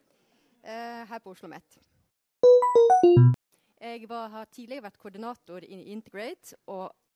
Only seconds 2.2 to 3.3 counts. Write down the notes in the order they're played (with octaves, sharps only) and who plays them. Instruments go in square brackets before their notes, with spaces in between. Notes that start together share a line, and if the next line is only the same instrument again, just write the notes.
[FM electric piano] B4
B5
A#4
F#5
F4
B2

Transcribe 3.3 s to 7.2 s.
Jeg var, har tidligere vært koordinator i Integrate og